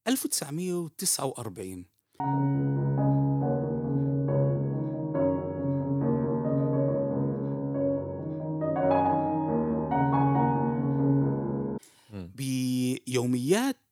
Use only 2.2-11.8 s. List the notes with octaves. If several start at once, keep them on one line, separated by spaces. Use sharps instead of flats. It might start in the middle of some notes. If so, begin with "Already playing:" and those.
Already playing: C#3 F#5 A#5
C#3
C#2
C#2
C#3 D#5 G#5
C#3
D#2 C#5 F#5
D#2
C#3
C#3
C#2 C#5
C#2
D#3
D#3
F#2 C#5
F#2
C#3
C#3
D#2
D#2
C#3 D#5
D#5
C#3
C#5
C#2 C#5
C#2
C#3
C#3
F#2 C#5
F#2
D#3
D#3
F#2 D#5
C#5 F#5
F#2
D#5 G#5
D#3 D#5 G#5
D#3
D#2
D#2
C#3 F#5 A#5
C#3 G#5 C#6
D#2 F#5 A#5
D#2
C#3
C#3
C#2
C#2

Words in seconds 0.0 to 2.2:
1949